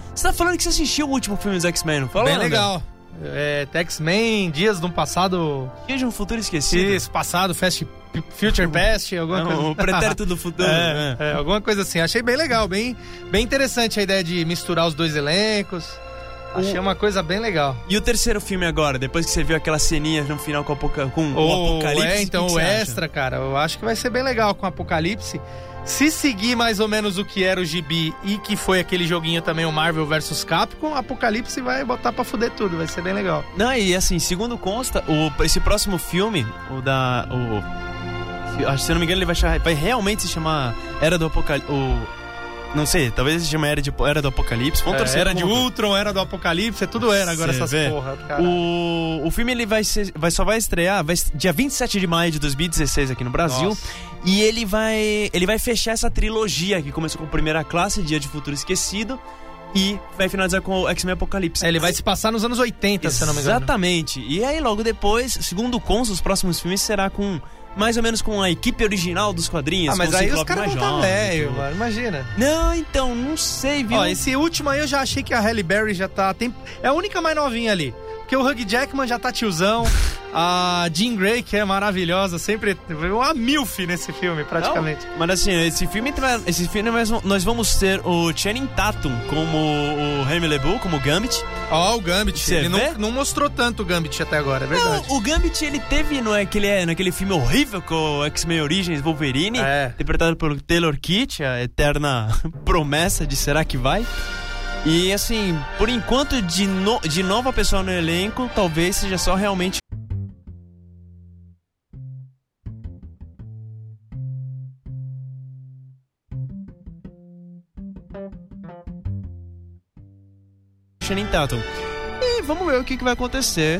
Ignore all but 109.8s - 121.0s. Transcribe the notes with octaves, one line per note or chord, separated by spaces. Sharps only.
A2
G2
F2
F2
C3
A2
F2
E2
E2
A2
C3
C3
C3
G3
F3
E3
F3
G3
F3
F3
G3
F3
G3
E3
F3
F3
G2
F2
G2